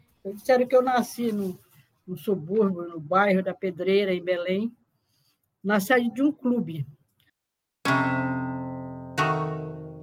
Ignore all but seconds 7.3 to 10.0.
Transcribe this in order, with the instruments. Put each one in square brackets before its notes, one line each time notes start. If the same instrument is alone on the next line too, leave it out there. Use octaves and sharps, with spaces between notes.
[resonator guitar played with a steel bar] F2 C3 [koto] C#4
[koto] D#3 A3 F#4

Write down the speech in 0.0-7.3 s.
Disseram que eu nasci no, no subúrbio, no bairro da Pedreira, em Belém, na sede de um clube.